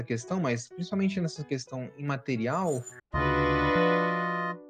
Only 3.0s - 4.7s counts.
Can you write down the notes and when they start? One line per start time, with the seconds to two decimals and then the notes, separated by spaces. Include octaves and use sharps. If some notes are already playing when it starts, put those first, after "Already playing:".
3.14 D2 C#3 D4 F4 F#4 B4 D#5
3.75 F3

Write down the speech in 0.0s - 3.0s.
questão, mas principalmente nessa questão imaterial,